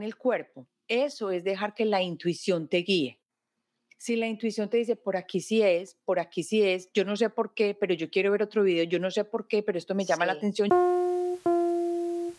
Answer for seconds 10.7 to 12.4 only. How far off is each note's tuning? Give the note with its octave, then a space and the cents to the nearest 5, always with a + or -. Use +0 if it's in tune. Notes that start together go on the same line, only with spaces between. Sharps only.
F4 +40
F4 -25